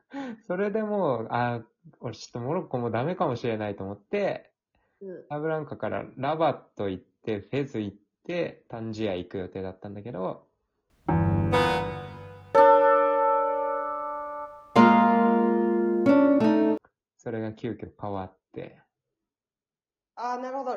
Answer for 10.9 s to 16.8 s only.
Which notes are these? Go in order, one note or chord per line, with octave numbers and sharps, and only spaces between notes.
G1 E2
A#2 B3
D4 A4 A#4 C#5
G#3 A#3 F4 G#4 A#4 F5
C#4 D4
A3 D#4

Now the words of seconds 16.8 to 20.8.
それが急遽変わって、あー、なるほど。